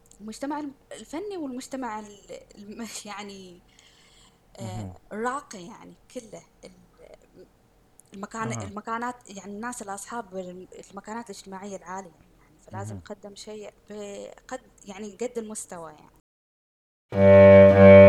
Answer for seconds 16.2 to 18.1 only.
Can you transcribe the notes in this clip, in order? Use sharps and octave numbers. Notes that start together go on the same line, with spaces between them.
G2
G2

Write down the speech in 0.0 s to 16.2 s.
المجتمع الفني والمجتمع ال- الم- يعني مهم. آه، الراقي يعني كله. ال- المكان أها. المكانات يعني الناس الأصحاب المكانات الاجتماعية العالية يعني. فلازم. نقدم شيء بقد يعني قد المستوى يعني.